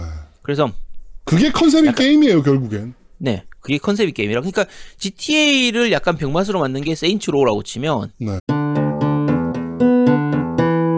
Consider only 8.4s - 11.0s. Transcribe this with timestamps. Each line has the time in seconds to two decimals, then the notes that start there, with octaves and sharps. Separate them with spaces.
8.49 D3
8.75 D2
9.01 D3
9.28 E2
9.54 E2
9.80 B3
10.06 D3
10.32 E2
10.58 E3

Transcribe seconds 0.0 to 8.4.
예. 그래서 그게 컨셉이 게임이에요, 결국엔. 네 그게 컨셉이 게임이라 그러니까 GTA를 약간 병맛으로 만든 게 Saints Row라고 치면 네.